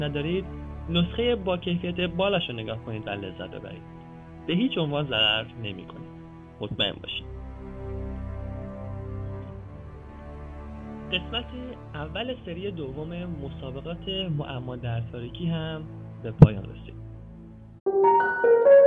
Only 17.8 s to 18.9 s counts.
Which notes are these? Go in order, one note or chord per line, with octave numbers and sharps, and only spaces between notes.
G4
A#5
F#6
A#4
C#5